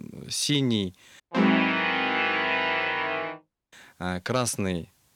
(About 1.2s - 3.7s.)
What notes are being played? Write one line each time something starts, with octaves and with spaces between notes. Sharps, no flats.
G#2 D#3 E3 F#3 C4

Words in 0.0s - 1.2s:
синий,